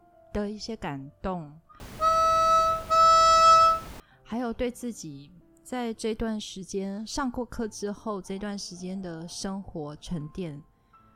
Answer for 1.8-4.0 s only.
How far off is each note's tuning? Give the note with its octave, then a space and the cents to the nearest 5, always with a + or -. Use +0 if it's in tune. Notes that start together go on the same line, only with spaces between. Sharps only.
E5 -25
E5 -15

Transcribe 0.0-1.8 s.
的一些感动，